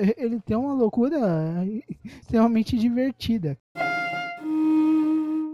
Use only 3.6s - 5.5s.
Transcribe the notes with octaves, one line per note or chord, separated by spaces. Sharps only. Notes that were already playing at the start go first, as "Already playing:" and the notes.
F5
D#4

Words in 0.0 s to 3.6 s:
Ele tem uma loucura extremamente divertida.